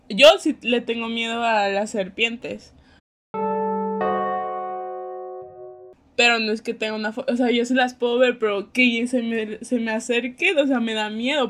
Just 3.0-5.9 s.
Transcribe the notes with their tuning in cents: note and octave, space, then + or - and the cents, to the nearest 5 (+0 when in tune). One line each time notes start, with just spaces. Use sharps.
G3 +0 A4 +0
F#4 +0 C5 +0 D#5 -10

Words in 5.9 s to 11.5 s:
Pero no es que tenga una... fo- O sea, yo sí las puedo ver, pero que se me, se me acerque, o sea, me da miedo.